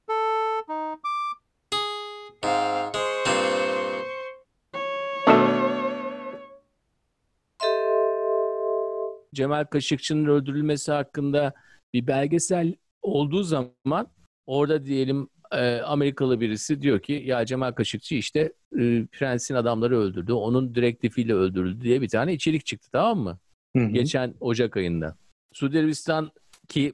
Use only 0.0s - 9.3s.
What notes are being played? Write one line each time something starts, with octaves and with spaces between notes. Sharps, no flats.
A4
D#4
D6
G#4
G#2 C4 F5
G#3 C5 C#6
G2 A#2 C4
C#5
B2 D#3 A3 D4 A4 E5
G4 A4 D#5 E5 C6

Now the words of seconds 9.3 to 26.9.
Cemal Kaşıkçı'nın öldürülmesi hakkında bir belgesel olduğu zaman orada diyelim e, Amerikalı birisi diyor ki ya Cemal Kaşıkçı işte e, prensin adamları öldürdü. Onun direktifiyle öldürüldü diye bir tane içerik çıktı tamam mı? Hı hı. Geçen Ocak ayında. Suudi Arabistan ki